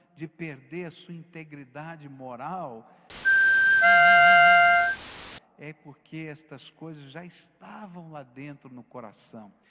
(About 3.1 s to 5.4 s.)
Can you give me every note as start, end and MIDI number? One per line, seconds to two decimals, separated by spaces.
3.25 4.92 91
3.83 4.84 77